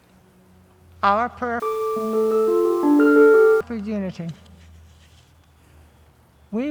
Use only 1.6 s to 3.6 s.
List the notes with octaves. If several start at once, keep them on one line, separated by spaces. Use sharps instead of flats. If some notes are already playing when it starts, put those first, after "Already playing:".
A4 D6
A4
A3
A4
A4 E6
F4
G4
D4
A4 F6
A4
G4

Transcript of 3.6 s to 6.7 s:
for unity. We